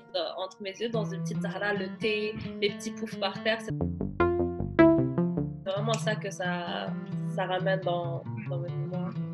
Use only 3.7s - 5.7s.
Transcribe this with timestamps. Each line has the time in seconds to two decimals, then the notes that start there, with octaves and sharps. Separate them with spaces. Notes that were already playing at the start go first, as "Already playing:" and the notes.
Already playing: D3
3.81 F2
4.00 G1
4.20 F2 F4
4.40 F2
4.59 G1
4.79 D2 E4
4.98 C3
5.18 F3
5.37 D2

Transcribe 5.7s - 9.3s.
vraiment ça que ça, ça ramène dans, dans mes mémoires.